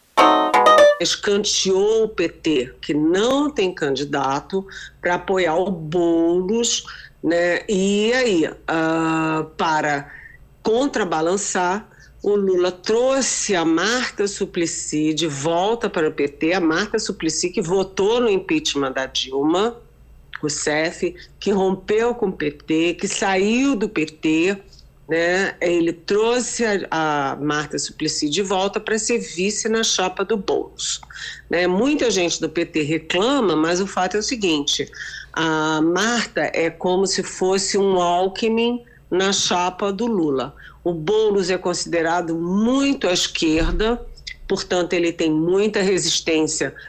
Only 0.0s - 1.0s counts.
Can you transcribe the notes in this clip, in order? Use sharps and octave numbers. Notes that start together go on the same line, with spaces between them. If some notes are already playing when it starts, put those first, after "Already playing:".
F#3 A3 C4 D#4
B2 G#3
D#5
D5